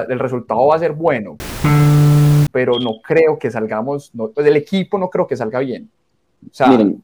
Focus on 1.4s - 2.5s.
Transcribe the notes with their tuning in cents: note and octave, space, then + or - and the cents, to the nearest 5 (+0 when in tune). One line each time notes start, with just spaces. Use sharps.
D3 +5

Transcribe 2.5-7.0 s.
pero no creo que salgamos, no, pues el equipo no creo que salga bien. O sea, Miren,